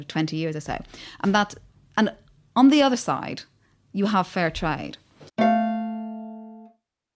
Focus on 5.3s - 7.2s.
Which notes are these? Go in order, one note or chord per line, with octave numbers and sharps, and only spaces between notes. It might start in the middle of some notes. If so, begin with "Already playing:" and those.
A3 F5